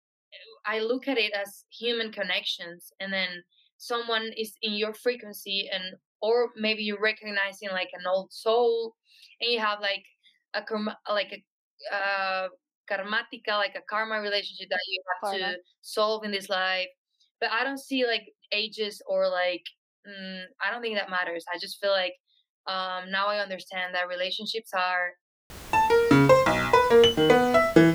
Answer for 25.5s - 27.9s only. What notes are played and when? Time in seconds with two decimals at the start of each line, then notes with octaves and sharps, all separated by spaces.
25.73 A5
25.90 A#4
26.11 C#3
26.29 C5
26.46 B1
26.73 B4
26.90 A#3
27.04 F#7
27.17 D#3
27.30 B3
27.54 E5
27.76 E3